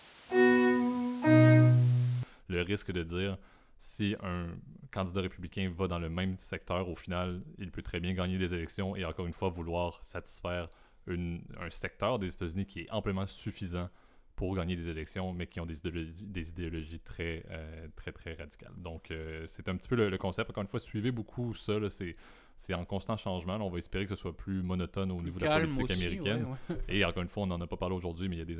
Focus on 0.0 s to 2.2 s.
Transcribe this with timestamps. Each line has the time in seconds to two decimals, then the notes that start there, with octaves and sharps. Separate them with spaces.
0.32 B3 F#4
1.23 B2 D#4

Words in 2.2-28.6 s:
le, risque de dire si un candidat républicain va dans le même secteur, au final, il peut très bien gagner les élections et encore une fois vouloir satisfaire un secteur des États-Unis qui est amplement suffisant pour gagner des élections, mais qui ont des idéologies, des très, euh, très, très radicales. Donc, euh, c'est un petit peu le, concept. Encore une fois, suivez beaucoup ça. C'est en constant changement. on va espérer que ce soit plus monotone au niveau de la politique américaine. Et encore une fois, on n'en a pas parlé aujourd'hui, mais il y a des